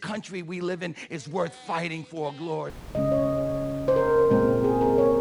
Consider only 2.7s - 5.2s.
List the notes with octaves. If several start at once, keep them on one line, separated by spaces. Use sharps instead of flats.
C#3 G#3 C#4 D#5
C#5
C5
A#4
A#2 G#3 C4
G#4
A#4
C#5